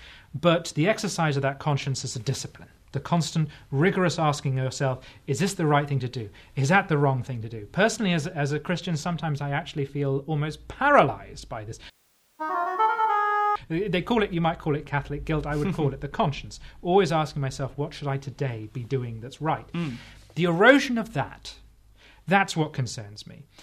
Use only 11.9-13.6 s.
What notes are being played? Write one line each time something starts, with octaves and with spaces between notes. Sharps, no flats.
D#4
F#4
F4
F#4
A4
A#4
A4
G#4